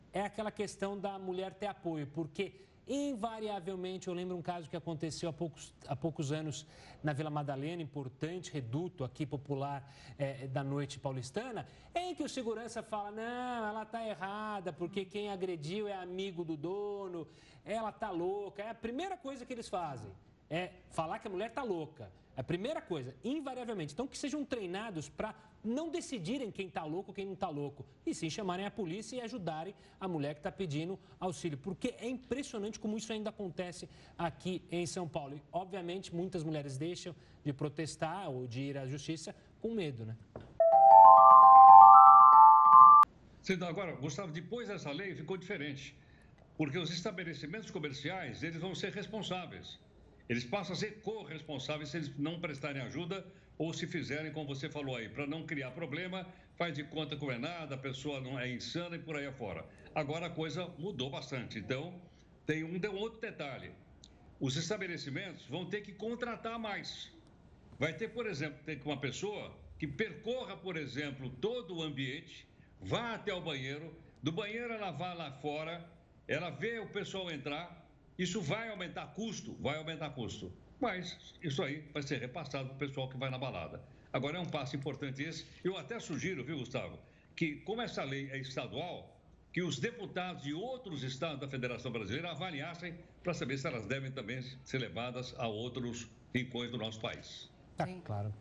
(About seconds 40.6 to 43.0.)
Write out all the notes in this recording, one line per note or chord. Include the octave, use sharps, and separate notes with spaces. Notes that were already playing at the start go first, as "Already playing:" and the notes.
Already playing: E5
G5
A5
C6
D6
C6
G5
G5
A5
D6
E6
D6
C6
A5
D6
C6
D6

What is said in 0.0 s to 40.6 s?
é aquela questão da mulher ter apoio, porque invariavelmente, eu lembro um caso que aconteceu há poucos, há poucos anos na Vila Madalena, importante reduto aqui popular é, da noite paulistana, em que o segurança fala, não, ela está errada, porque quem agrediu é amigo do dono, ela está louca. É a primeira coisa que eles fazem é falar que a mulher está louca. É a primeira coisa, invariavelmente. Então, que sejam treinados para não decidirem quem está louco quem não está louco, e sim chamarem a polícia e ajudarem a mulher que está pedindo auxílio. Porque é impressionante como isso ainda acontece aqui em São Paulo. E, obviamente, muitas mulheres deixam de protestar ou de ir à justiça com medo, né?